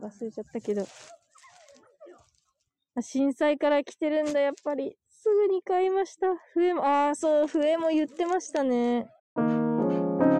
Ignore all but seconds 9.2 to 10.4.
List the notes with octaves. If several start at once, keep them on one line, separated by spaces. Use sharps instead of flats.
D#3 A#3 D#4
F3 G#3 C#4
C#3 F3 C4 D#4